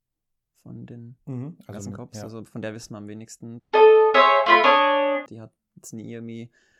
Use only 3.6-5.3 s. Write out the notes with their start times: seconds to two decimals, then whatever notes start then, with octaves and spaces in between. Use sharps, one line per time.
3.73 A4 D#5
4.14 G#4 C5 C#5 E5
4.46 A3 F4 B5
4.64 D4 C#5 D#5 G#5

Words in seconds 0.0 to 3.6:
von den Mhm. ganzen Cops. ja. Also von der wissen wir am wenigsten.